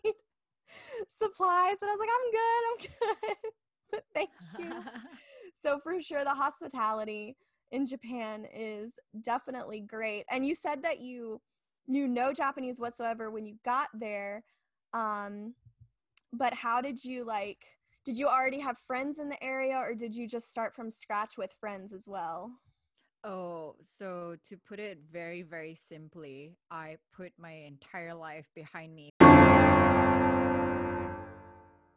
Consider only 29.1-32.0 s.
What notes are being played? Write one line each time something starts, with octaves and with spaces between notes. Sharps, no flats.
G1 F2 F3 D4 C#6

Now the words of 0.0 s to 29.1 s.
need supplies? And I was like, I'm good, I'm good. but thank you. so for sure the hospitality in Japan is definitely great. And you said that you knew no Japanese whatsoever when you got there. Um, but how did you like did you already have friends in the area or did you just start from scratch with friends as well? Oh, so to put it very, very simply, I put my entire life behind me